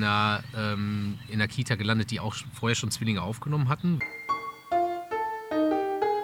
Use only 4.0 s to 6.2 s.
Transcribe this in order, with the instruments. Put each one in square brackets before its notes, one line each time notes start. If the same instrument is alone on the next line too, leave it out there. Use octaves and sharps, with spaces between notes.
[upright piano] C7
C#6
F4
A4
D#4
G4
G#4